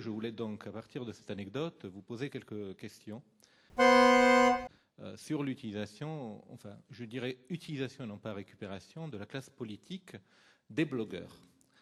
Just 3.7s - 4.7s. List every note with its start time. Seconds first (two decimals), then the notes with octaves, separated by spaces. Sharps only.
3.79 B3 C5 F#5 C6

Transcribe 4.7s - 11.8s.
sur l'utilisation, enfin, je dirais utilisation, non pas récupération, de la classe politique des blogueurs.